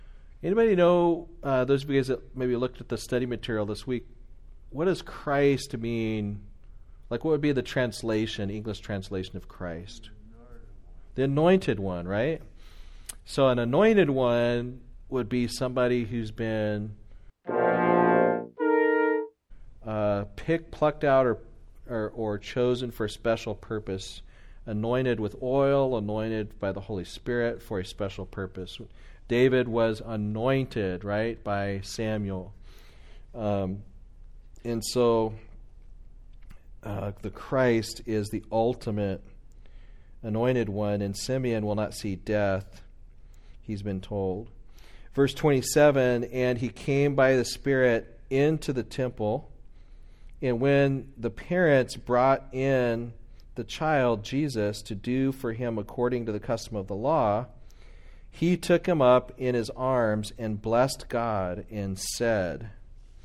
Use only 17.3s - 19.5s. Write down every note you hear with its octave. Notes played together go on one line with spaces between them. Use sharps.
A#1 B2 F3
D#4 A4 A#4